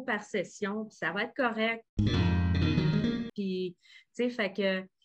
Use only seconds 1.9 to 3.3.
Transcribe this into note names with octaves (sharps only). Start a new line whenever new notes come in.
G#2
A#2
F2 G#2
C#3
B2 D#3
D#3 F#3
G#3
A#3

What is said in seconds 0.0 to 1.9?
par session, puis ça va être correct.